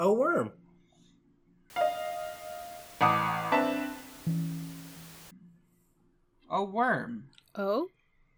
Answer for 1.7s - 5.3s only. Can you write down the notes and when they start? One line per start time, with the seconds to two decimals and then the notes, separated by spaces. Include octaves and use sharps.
1.76 D#5 F5
3.01 A1 F#5 A5 D6 D#6
3.52 C4 D4 B4 E5 A5
4.26 E3 C#4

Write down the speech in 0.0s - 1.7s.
A worm.